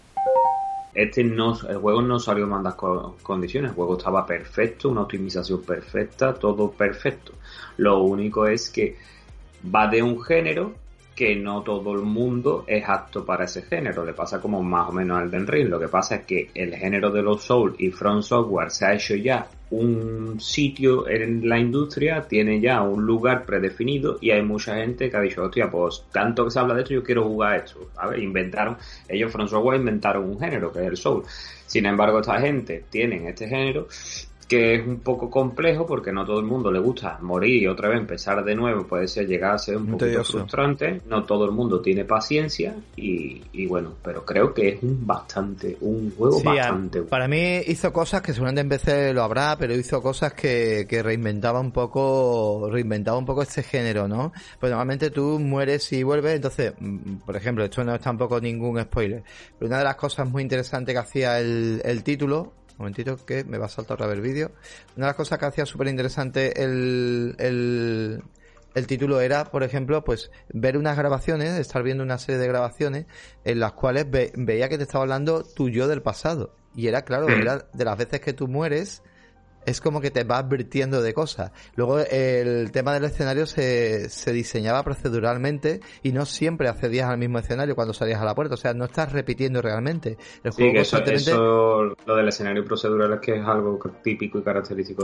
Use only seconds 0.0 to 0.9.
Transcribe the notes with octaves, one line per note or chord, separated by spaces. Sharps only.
G5
C5
A#5
G5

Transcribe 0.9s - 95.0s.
Este no, el juego no salió en malas condiciones, el juego estaba perfecto, una optimización perfecta, todo perfecto. Lo único es que va de un género que no todo el mundo es apto para ese género. Le pasa como más o menos al Den. Lo que pasa es que el género de los Soul y Front Software se ha hecho ya un sitio en la industria, tiene ya un lugar predefinido y hay mucha gente que ha dicho, hostia, pues tanto que se habla de esto, yo quiero jugar esto. A ver, inventaron, ellos Front Software inventaron un género que es el Soul. Sin embargo, esta gente tienen este género que es un poco complejo porque no todo el mundo le gusta morir y otra vez empezar de nuevo, puede ser llegar a ser un poco frustrante, no todo el mundo tiene paciencia y, bueno, pero creo que es un bastante, un juego bastante Para mí hizo cosas que seguramente en vez lo habrá, pero hizo cosas que, que reinventaba un poco, reinventaba un poco este género, ¿no? Pues normalmente tú mueres y vuelves, entonces, mm, por ejemplo, esto no es tampoco ningún spoiler, pero una de las cosas muy interesantes que hacía el, el título momentito que me va a saltar otra vez el vídeo. Una de las cosas que hacía súper interesante el, el, el título era, por ejemplo, pues ver unas grabaciones, estar viendo una serie de grabaciones en las cuales veía que te estaba hablando tu yo del pasado. Y era, claro, era de las veces que tú mueres, es como que te va advirtiendo de cosas. Luego el tema del escenario se, se diseñaba proceduralmente y no siempre accedías al mismo escenario cuando salías a la puerta. O sea, no estás repitiendo realmente. El juego sí, eso, lo del escenario procedural es que es algo típico y característico